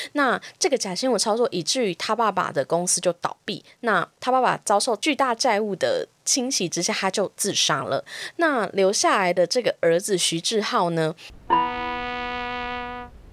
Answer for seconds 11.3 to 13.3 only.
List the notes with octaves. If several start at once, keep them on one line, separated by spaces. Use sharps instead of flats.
B3 E4 B5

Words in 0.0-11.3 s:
那这个假新闻操作，以至于他爸爸的公司就倒闭。那他爸爸遭受巨大债务的。清洗之下，他就自杀了。那留下来的这个儿子徐志浩呢？